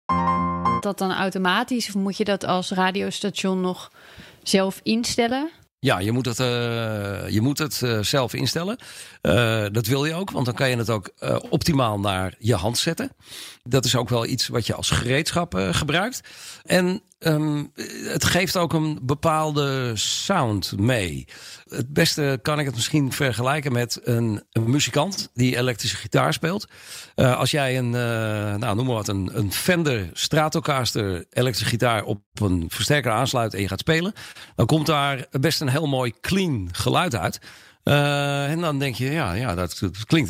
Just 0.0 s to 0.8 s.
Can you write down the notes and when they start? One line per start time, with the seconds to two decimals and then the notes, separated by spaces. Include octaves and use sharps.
0.09 F2 C6
0.18 A#5
0.27 C6
0.37 F2
0.65 A#2 C6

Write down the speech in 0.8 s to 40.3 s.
dat dan automatisch? Of moet je dat als radiostation nog zelf instellen? Ja, je moet het, uh, je moet het uh, zelf instellen. Uh, dat wil je ook, want dan kan je het ook optimaal naar je hand zetten. Dat is ook wel iets wat je als gereedschap gebruikt. En um, het geeft ook een bepaalde sound mee. Het beste kan ik het misschien vergelijken met een, muzikant die elektrische gitaar speelt. Uh, als jij een, uh, nou noem maar wat, een, Fender Stratocaster elektrische gitaar op een versterker aansluit en je gaat spelen, dan komt daar best een heel mooi clean geluid uit. Uh, en dan denk je, ja, ja dat klinkt